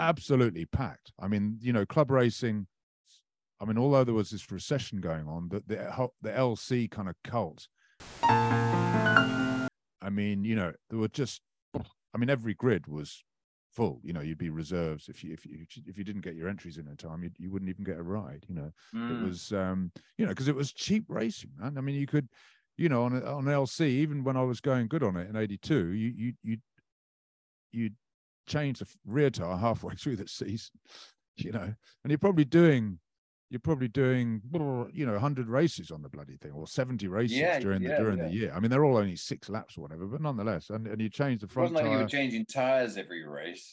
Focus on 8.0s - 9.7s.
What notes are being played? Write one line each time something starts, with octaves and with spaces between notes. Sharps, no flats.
A#5
A#2 A5
A#2
F3
A3
F#6
C3 F6
C3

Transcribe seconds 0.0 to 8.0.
absolutely packed. I mean, you know, club racing. I mean, although there was this recession going on, the the, the LC kind of cult.